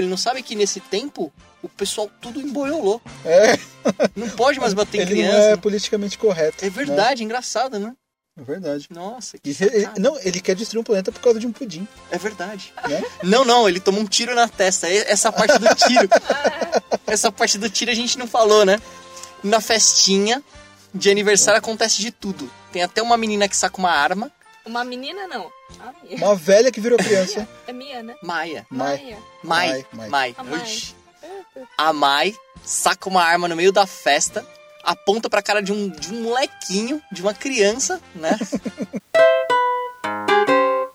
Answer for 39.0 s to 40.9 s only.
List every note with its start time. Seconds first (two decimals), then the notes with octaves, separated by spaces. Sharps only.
39.14 C5 E5
39.50 B4
40.04 G#2
40.28 G#3 G4 G#4
40.47 C#4 G4 C5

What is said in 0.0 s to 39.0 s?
Ele não sabe que nesse tempo o pessoal tudo emboiolou. É, Não pode mais bater em ele não criança. é politicamente correto. É verdade, engraçado, né? né? É verdade. Nossa, que ele- não, ele quer destruir um planeta por causa de um pudim, É verdade. né? Não, não, ele tomou um tiro na testa. Essa parte do tiro. essa parte do tiro a gente não falou, né? Na festinha de aniversário acontece de tudo. Tem até uma menina que saca uma arma. Uma menina não. A minha. Uma velha que virou criança. É minha, né? Maia. Mai. Maia. Mai. Mai, Mai. Mai. A Mai. Oxi. A Mai saca uma arma no meio da festa, aponta pra cara de um, de um molequinho, de uma criança, né?